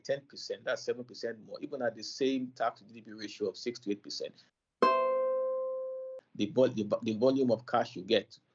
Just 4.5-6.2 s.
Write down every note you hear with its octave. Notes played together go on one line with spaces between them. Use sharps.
C5